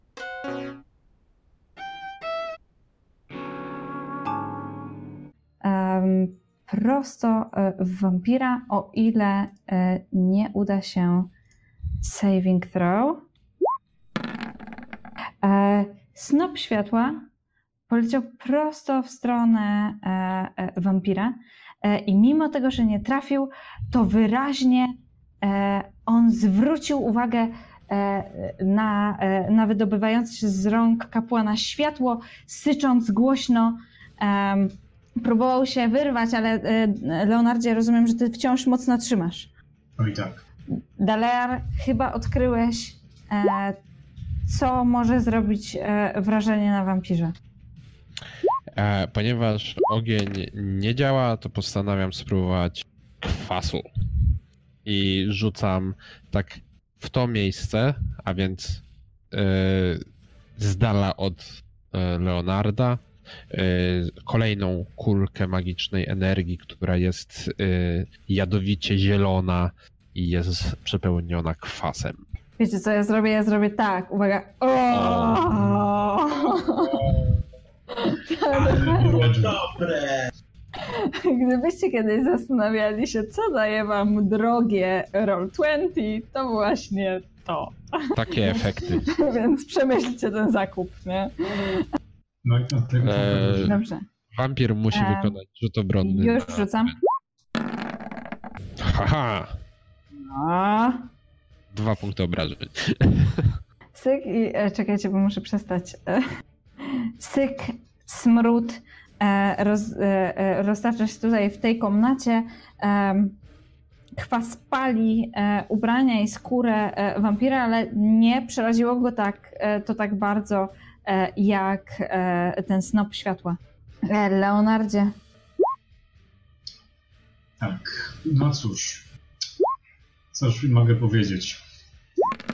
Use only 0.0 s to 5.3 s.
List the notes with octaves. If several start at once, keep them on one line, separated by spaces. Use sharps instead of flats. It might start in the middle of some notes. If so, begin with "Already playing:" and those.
C5 F#5
B2 C#4
G5
E5
D3 F#3 B3 C#4
G#2 G#5 A5 D6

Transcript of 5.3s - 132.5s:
em, prosto e, w wampira, o ile e, nie uda się saving throw. E, Snop światła poleciał prosto w stronę e, e, wampira e, i mimo tego, że nie trafił, to wyraźnie e, on zwrócił uwagę e, na, e, na wydobywające się z rąk kapłana światło, sycząc głośno. próbował się wyrwać, ale e, Leonardzie, rozumiem, że ty wciąż mocno trzymasz. Oj tak. Dalear, chyba odkryłeś, e, co może zrobić e, wrażenie na wampirze. E, ponieważ ogień nie działa, to postanawiam spróbować kwasu. I rzucam tak w to miejsce, a więc e, z dala od e, Leonarda, e, kolejną kulkę magicznej energii, która jest e, jadowicie zielona i jest przepełniona kwasem. Wiecie, co ja zrobię? Ja zrobię tak. Uwaga. O! Ale było dobre! Gdybyście kiedyś zastanawiali się, co daje wam drogie Roll20, to właśnie to. Takie efekty. Więc przemyślcie ten zakup, nie? No i od tego Eee, Dobrze. Wampir musi Em, wykonać rzut obronny. Już na- rzucam. Haha! A, Dwa punkty obrażeń. syk i... E, czekajcie, bo muszę przestać. E, syk, smród roz, e, e, roztacza się tutaj w tej komnacie. E, kwas pali e, ubrania i skórę e, wampira, ale nie przeraziło go tak, e, to tak bardzo e, jak e, ten snop światła. E, Leonardzie, Tak, no cóż. Cóż mogę powiedzieć?